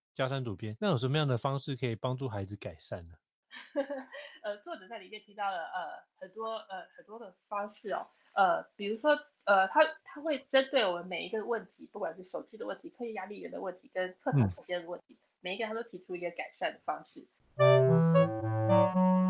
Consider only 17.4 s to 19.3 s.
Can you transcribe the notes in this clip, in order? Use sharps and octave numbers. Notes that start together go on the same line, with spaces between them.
C3 D5
E3
A2 C#5
A2
F#3 D5
F#3